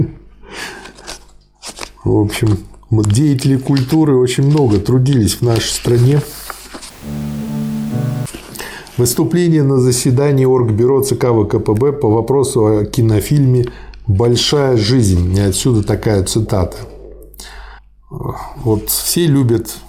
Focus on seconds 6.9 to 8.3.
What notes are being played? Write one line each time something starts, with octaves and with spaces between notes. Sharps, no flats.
D2
D3 A3
B2 D3